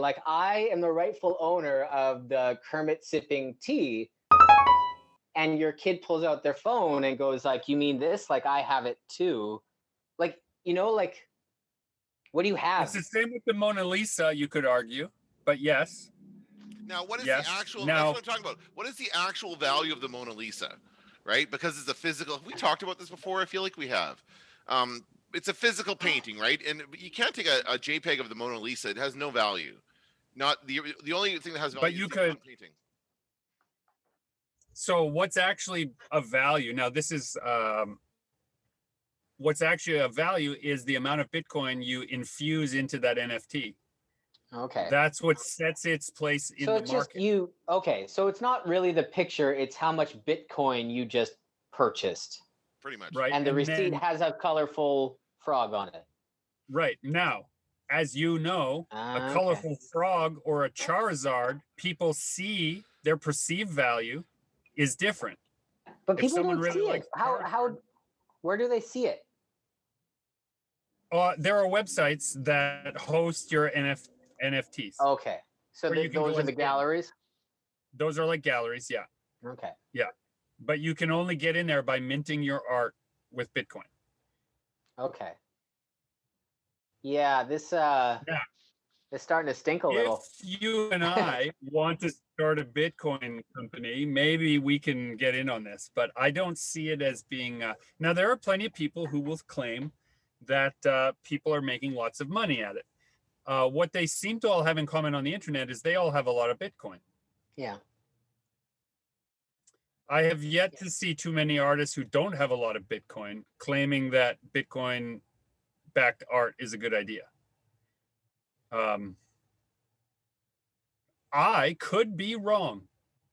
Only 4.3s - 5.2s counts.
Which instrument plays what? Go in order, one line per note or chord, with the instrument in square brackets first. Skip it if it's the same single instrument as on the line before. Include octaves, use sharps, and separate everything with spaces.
[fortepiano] D#6
E6
G#5
C#6
B5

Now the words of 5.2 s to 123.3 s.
and your kid pulls out their phone and goes like, "You mean this? Like I have it too." Like you know, like what do you have? It's the same with the Mona Lisa, you could argue. But yes, Now, what is Yes. the actual? Now- that's what I'm talking about. What is the actual value of the Mona Lisa? Right, because it's a physical. Have we talked about this before? I feel like we have. Um, it's a physical painting, right? And you can't take a, a JPEG of the Mona Lisa. It has no value. Not the the only thing that has value. But you is the could- painting. So what's actually a value? Now this is um, what's actually a value is the amount of Bitcoin you infuse into that NFT. Okay. That's what sets its place in so the it's market. just you. Okay, so it's not really the picture; it's how much Bitcoin you just purchased, Pretty much. right. and the receipt then- has a colorful frog on it. right now, as you know, Ah, a okay. colorful frog or a Charizard, people see their perceived value is different. But if people someone don't really see it. How? How? Where do they see it? Uh, there are websites that host your NF- NFTs. Okay, so Where you can those go are the galleries. Those are like galleries, yeah. Okay. But you can only get in there by minting your art with Bitcoin. Okay. Yeah, this uh, Yeah. it's starting to stink a little. If you and I want to start a Bitcoin company, maybe we can get in on this. But I don't see it as being. Uh, now there are plenty of people who will claim that uh, people are making lots of money at it. Uh, what they seem to all have in common on the internet is they all have a lot of Bitcoin. Yeah. I have yet to see too many artists who don't have a lot of Bitcoin claiming that Bitcoin backed art is a good idea. Um, I could be wrong.